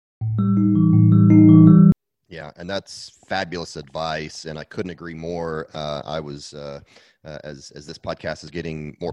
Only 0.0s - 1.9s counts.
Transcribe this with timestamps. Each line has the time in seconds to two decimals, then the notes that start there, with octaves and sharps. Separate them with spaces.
0.21 A2
0.39 G3
0.57 D#4
0.75 E3
0.93 A2
1.12 G3
1.30 D#4
1.49 E3
1.67 G3